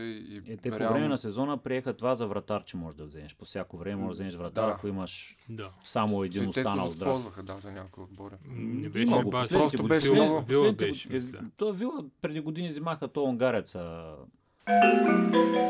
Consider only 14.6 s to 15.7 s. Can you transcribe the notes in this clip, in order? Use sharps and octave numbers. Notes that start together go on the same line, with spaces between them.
G#3 B4 F5
A3 B3 F#4 G4 A4
F#3 A3 E4
E4 B4 C5 B5
B4 C#5 F#5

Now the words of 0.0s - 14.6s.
И, е, те реално... по време на сезона приеха това за вратар, че можеш да вземеш. По всяко време можеш да вземеш вратар, да. ако имаш да. само един и останал здрав. Те се възползваха, да, за някои отбори. Не беше много, баш, просто беше много. Вила беше. То Вила преди години взимаха то унгареца